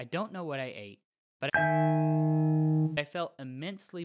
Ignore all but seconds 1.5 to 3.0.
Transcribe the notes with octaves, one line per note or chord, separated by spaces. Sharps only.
D#3 E5 G#5 G6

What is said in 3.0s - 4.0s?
I felt immensely